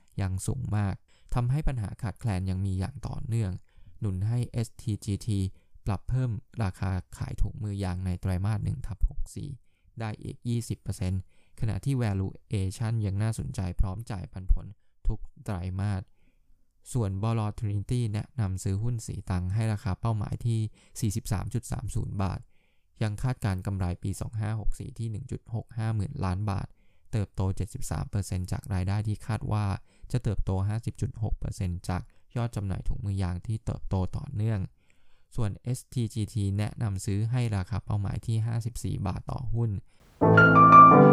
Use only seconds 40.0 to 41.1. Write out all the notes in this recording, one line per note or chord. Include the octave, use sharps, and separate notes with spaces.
A1 A2 E3 A3
F6
D6
D6
D3 G3 B3